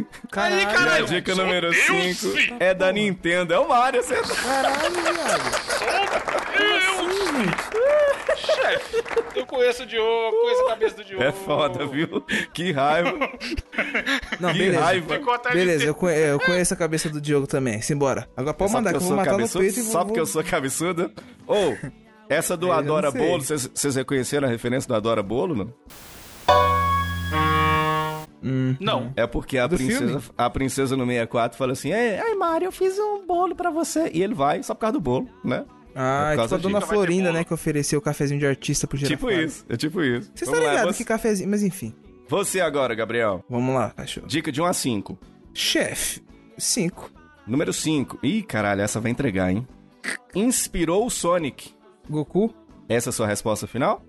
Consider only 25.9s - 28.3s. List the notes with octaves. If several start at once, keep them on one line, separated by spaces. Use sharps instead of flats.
F2 B4 D5 F#5 C#6 G#6
D#3 C#6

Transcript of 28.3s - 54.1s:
Hum, Não. É porque a Do princesa, filme? a princesa no 64 fala assim: Ei, ai, Mario, eu fiz um bolo pra você. E ele vai só por causa do bolo, né? Ah, É tipo a dona Florinda, né, que ofereceu o cafezinho de artista pro Tipo isso, é tipo isso. Você tá Vamos lá, ligado você, que cafezinho... Mas enfim, você agora, Gabriel. vamos lá, cachorro. Dica de 1 a 5. Chefe, 5. Número 5. Ih, caralho, essa vai entregar, hein? Inspirou o Sonic. Goku? Essa é a sua resposta final?